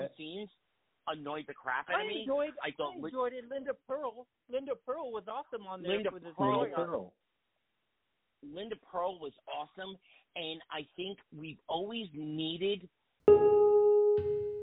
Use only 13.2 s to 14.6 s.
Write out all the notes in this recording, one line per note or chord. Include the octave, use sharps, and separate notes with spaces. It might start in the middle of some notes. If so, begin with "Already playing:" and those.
G#4